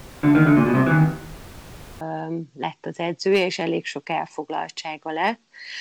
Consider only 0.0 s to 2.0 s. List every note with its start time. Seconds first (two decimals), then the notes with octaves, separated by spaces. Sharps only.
0.23 D2 D3
0.35 D#2 D#3
0.45 D2 D3
0.57 A#2
0.66 B2
0.74 C2 C3
0.87 E3
0.90 D#2 D#3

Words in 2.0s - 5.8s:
lett az edzője, és elég sok elfoglaltsága lett.